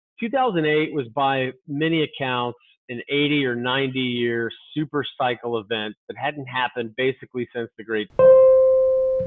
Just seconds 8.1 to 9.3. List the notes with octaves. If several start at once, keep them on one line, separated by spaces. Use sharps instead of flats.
C5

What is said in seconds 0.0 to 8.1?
2008 was by many accounts an 80 or 90 year super cycle event that hadn't happened basically since the Great